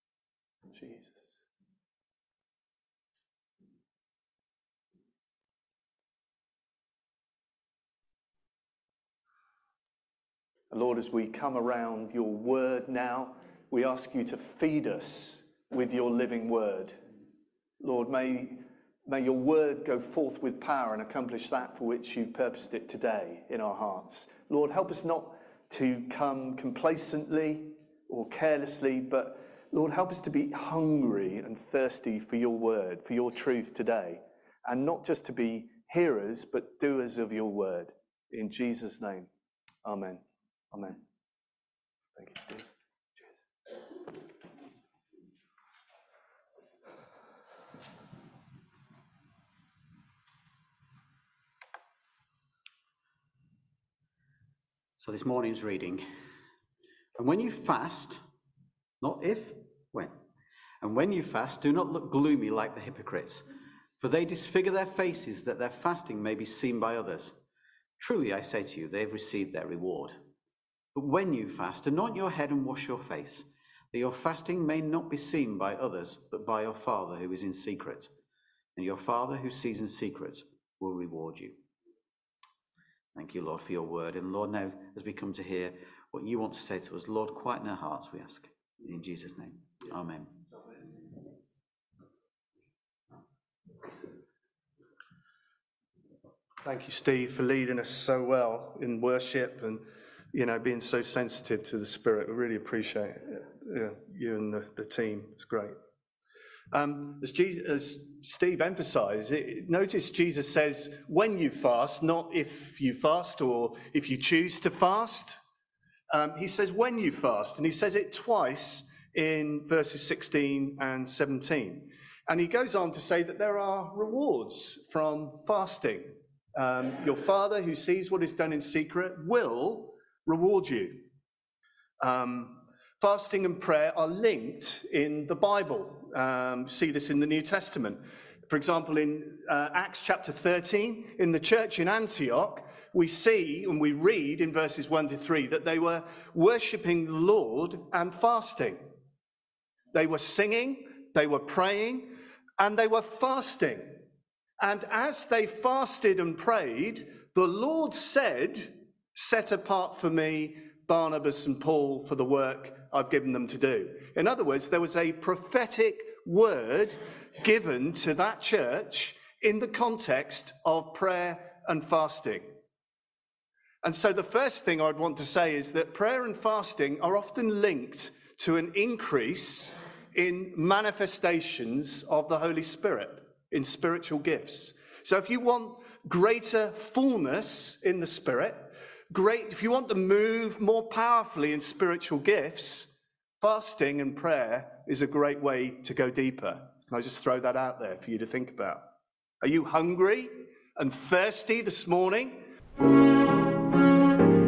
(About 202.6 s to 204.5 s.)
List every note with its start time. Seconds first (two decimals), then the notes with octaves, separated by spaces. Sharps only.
202.80 C#3 G3 A#3 C#4 E4
203.26 C3 E3 G#3
203.73 F3 C4 C#4 F4 G#4
204.19 G#2 F3 A#3 C#4 G4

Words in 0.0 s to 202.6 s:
Jesus. Lord, as we come around your word now, we ask you to feed us with your living word. Lord, may, may your word go forth with power and accomplish that for which you've purposed it today in our hearts. Lord, help us not to come complacently or carelessly, but Lord, help us to be hungry and thirsty for your word, for your truth today, and not just to be hearers, but doers of your word. In Jesus' name, amen. Amen. Thank you, Steve. So this morning's reading. And when you fast, not if, when. And when you fast, do not look gloomy like the hypocrites, for they disfigure their faces that their fasting may be seen by others. Truly, I say to you, they have received their reward. But when you fast, anoint your head and wash your face, that your fasting may not be seen by others, but by your Father who is in secret. And your Father who sees in secret will reward you. Thank you, Lord, for your word. And Lord, now as we come to hear what you want to say to us, Lord, quieten our hearts, we ask. In Jesus' name. Amen. Thank you, Steve, for leading us so well in worship and you know being so sensitive to the Spirit. We really appreciate. Yeah, you and the, the team. It's great. Um, as, Jesus, as, Steve emphasized, it, notice Jesus says, when you fast, not if you fast or if you choose to fast. Um, he says, when you fast, and he says it twice in verses 16 and 17. And he goes on to say that there are rewards from fasting. Um, your Father who sees what is done in secret will reward you. Um, fasting and prayer are linked in the Bible. Um, see this in the New Testament. For example, in uh, Acts chapter 13, in the church in Antioch, we see and we read in verses 1 to 3 that they were worshipping the Lord and fasting. They were singing, they were praying, and they were fasting. And as they fasted and prayed, the Lord said, Set apart for me Barnabas and Paul for the work I've given them to do. In other words, there was a prophetic word given to that church in the context of prayer and fasting. And so, the first thing I'd want to say is that prayer and fasting are often linked to an increase in manifestations of the Holy Spirit, in spiritual gifts. So, if you want greater fullness in the Spirit, great, if you want to move more powerfully in spiritual gifts, fasting and prayer is a great way to go deeper. Can I just throw that out there for you to think about? Are you hungry and thirsty this morning